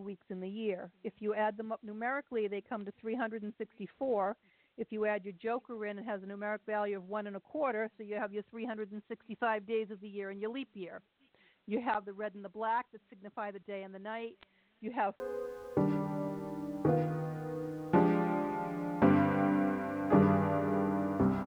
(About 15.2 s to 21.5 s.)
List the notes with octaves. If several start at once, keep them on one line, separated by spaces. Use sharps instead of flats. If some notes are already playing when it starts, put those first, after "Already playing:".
Already playing: B3 G#4 C5
D#3 G3 D4
D#3 B3 F4
F3 G#3 D4 G4
G2 D3 G3 C4
G2 D#3 G3 D4 G#4
C2 C3 G3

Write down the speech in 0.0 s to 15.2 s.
weeks in the year. If you add them up numerically, they come to 364. If you add your joker in, it has a numeric value of one and a quarter, so you have your 365 days of the year and your leap year. You have the red and the black that signify the day and the night. You have